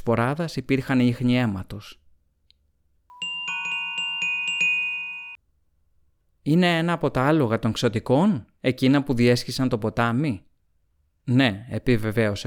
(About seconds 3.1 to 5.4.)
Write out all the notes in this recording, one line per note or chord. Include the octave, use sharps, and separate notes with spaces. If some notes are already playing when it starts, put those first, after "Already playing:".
Already playing: B5
F7
A#5 C#6 F#6 D#7
D#7
F7
F7
D#7
F7
D#7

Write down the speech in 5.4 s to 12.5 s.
«Είναι ένα από τα άλογα των ξωτικών, εκείνα που διέσχισαν το ποτάμι» «Ναι», επιβεβαίωσε